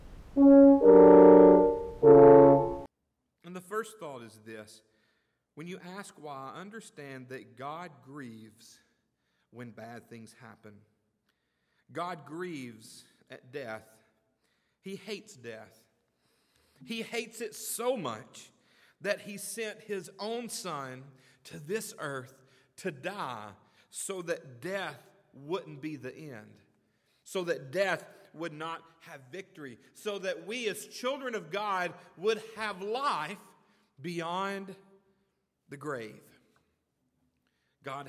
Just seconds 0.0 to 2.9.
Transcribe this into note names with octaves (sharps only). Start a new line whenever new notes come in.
C#4
F#3 D4 G4 A4 A#4
C#3 F4 A4